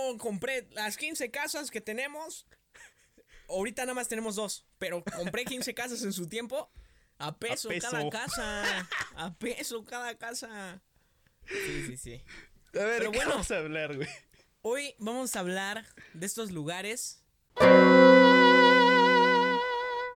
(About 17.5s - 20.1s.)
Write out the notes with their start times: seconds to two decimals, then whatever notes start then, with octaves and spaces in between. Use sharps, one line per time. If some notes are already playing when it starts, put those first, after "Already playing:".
17.60 F#3 C4 B4 D5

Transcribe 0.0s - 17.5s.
compré las 15 casas que tenemos. Ahorita nada más tenemos dos. Pero compré 15 casas en su tiempo. A peso, peso. cada casa. A peso cada casa. Sí, sí, sí. A ver, Pero ¿qué bueno. vamos a hablar, güey? Hoy vamos a hablar de estos lugares